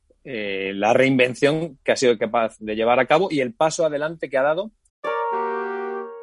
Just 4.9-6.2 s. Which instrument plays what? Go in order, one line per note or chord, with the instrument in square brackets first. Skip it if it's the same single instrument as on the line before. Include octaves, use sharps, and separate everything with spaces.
[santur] A#4 C#5 [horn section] D5
[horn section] A#3 F#4 G4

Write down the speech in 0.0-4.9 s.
eh, la reinvención que ha sido capaz de llevar a cabo y el paso adelante que ha dado